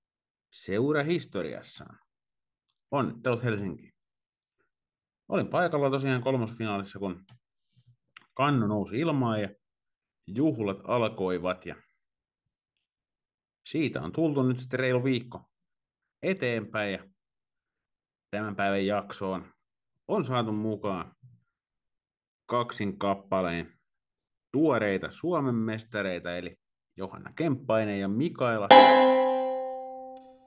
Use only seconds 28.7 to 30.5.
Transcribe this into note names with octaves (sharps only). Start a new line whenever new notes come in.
C4 G#5 B5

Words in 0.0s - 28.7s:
seurahistoriassaan. Onnittelut Helsinki. Olin paikalla tosiaan kolmosfinaalissa, kun kannu nousi ilmaan ja juhlat alkoivat ja siitä on tultu nyt sitten reilu viikko eteenpäin ja tämän päivän jaksoon on saatu mukaan kaksin kappaleen tuoreita Suomen mestareita, eli Johanna Kemppainen ja Mikaela